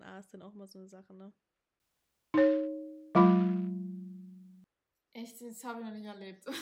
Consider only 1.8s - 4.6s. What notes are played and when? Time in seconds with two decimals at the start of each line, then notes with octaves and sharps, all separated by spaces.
2.34 D#4 C#5
3.15 F#3 G#3 F4 B5